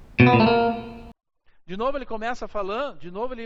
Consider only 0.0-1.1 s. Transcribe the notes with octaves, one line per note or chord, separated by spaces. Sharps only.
B2
B3
A#2
A3
A#3